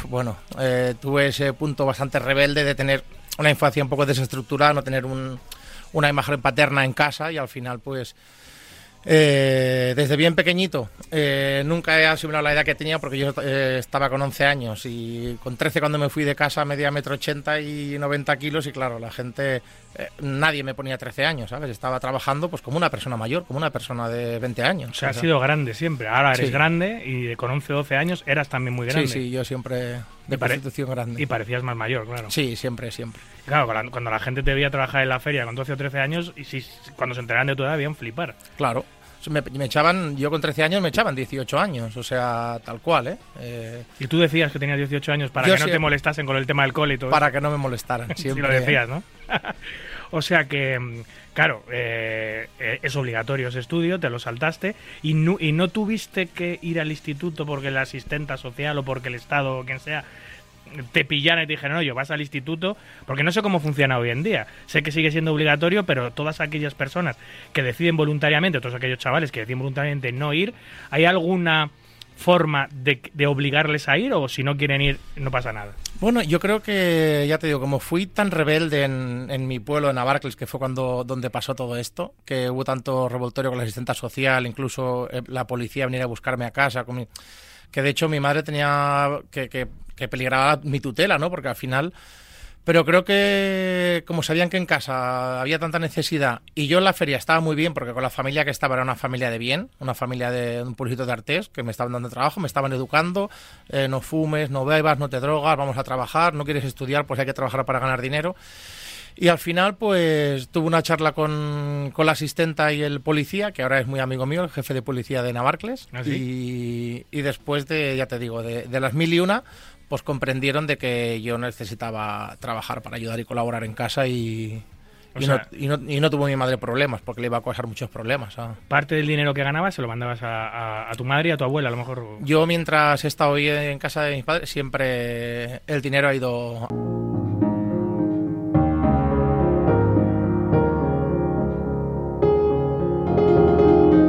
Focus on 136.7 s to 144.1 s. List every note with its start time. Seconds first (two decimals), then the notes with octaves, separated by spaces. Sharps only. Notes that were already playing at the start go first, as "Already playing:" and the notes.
Already playing: A#1 A#2 D#3 G#4
136.85 F3
137.13 G#1
137.41 G#2
137.70 F3
137.98 D#3
138.27 D#3
138.55 D#2
138.83 C#2
139.11 C#3
139.40 F3
139.67 G#1 A#4
139.96 G#2
140.24 F3
140.52 D#2 A#4
140.80 C#3
141.09 F3
141.37 C#2
141.66 C#3
141.95 F3
142.22 D#2 G#4
142.50 C#3
142.79 F3
143.07 F1 F4
143.17 G#4
143.28 F4
143.36 D#2 G#4
143.48 F4
143.59 G#4
143.64 D#3 F4
143.92 F3 D#4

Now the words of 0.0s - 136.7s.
Bueno, eh, tuve ese punto bastante rebelde de tener una infancia un poco desestructurada, no tener un- una imagen paterna en casa y al final pues... eh, desde bien pequeñito eh, nunca he asimilado la edad que tenía porque yo eh, estaba con 11 años y con 13 cuando me fui de casa medía metro 80 y 90 kilos y claro, la gente, eh, nadie me ponía 13 años, ¿sabes? Estaba trabajando pues como una persona mayor, como una persona de 20 años. O sea, has sido grande siempre. Ahora eres Sí. grande y con 11 o 12 años eras también muy grande. Sí, sí, yo siempre de constitución grande. Y parecías más mayor, claro. Sí, siempre, siempre. Claro, cuando la- gente te veía trabajar en la feria con 12 o 13 años, y si cuando se enteraran de tu edad, debían flipar. Claro. Me, me echaban, yo con 13 años me echaban 18 años, o sea, tal cual, ¿eh? Eh, Y tú decías que tenías 18 años para que no sí- te molestasen con el tema del cole y todo para que no me molestaran. eso. Sí Siempre. lo decías, ¿no? o sea que, mm, claro, eh, eh, es obligatorio ese estudio, te lo saltaste y no, y no tuviste que ir al instituto porque la asistenta social o porque el Estado o quien sea te pillara y te dijeron, oye, vas al instituto, porque no sé cómo funciona hoy en día. Sé que sigue siendo obligatorio, pero todas aquellas personas que deciden voluntariamente, todos aquellos chavales que deciden voluntariamente no ir, ¿hay alguna forma de, de obligarles a ir o si no quieren ir no pasa nada? Bueno, yo creo que, ya te digo, como fui tan rebelde en, mi pueblo, en Navarcles, que fue cuando donde pasó todo esto, que hubo tanto revoltorio con la asistenta social, incluso eh, la policía venir a buscarme a casa, con mi- que de hecho mi madre tenía que, que, que peligraba mi tutela, ¿no? Porque al final... Pero creo que como sabían que en casa había tanta necesidad y yo en la feria estaba muy bien porque con la familia que estaba era una familia de bien, una familia de un pueblito de Artés que me estaban dando trabajo, me estaban educando, eh, no fumes, no bebas, no te drogas, vamos a trabajar, no quieres estudiar, pues hay que trabajar para ganar dinero. Y al final, pues tuve una charla con, con la asistenta y el policía, que ahora es muy amigo mío, el jefe de policía de Navarcles. ¿Ah, y, y después de, ya te digo, de, de las mil y una, pues comprendieron de que yo necesitaba trabajar para ayudar y colaborar en casa y, O y, sea- no, y, no, y no tuvo mi madre problemas, porque le iba a causar muchos problemas. Parte del dinero que ganabas se lo mandabas a, a- a tu madre y a tu abuela, a lo mejor. Yo mientras he estado hoy en casa de mis padres, siempre el dinero ha ido,